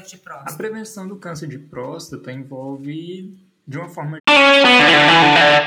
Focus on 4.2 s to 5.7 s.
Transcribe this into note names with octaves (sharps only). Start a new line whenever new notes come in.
D4
C#4
B3
D3
E3
D3
E3
D3
E3
D3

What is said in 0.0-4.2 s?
de próstata? A prevenção do câncer de próstata envolve, de uma forma